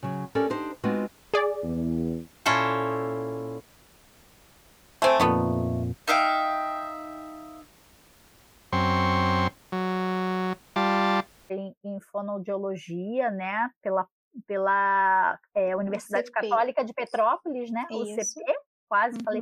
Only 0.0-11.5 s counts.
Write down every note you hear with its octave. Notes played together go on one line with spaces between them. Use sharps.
C#3 F#3
C#4 G4 A4 A#4 D5
D4 D#4 G4 C5
G#3 B3 C4 D#4 F4 F#4
G#4 D5
E2
A#2 C#4 E4 A4 C5
A3 C4 G5 G#5 C6
F2 A#2 D#3 A3 B3
D#4 E5 F5 G5
F#2 C4 C6 C#6
F#3
G3 F4 A5 D6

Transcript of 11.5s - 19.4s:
em, em fonoaudiologia, né, pela, pela é, Universidade Católica de Petrópolis, né, Isso. UCP, quase uhum. falei